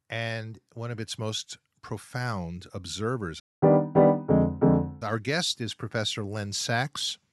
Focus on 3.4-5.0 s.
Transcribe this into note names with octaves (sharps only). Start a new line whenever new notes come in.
D#3 G3 B3 D4 G4
D#3 G3 B3 D4 G4
F2 D3 G#3
F2 D3 G#3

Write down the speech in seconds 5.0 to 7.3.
Our guest is Professor Len Saxe.